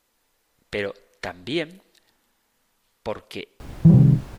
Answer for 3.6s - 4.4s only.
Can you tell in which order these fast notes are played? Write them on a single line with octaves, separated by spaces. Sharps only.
E3 G3 C3 D#3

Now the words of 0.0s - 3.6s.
pero también porque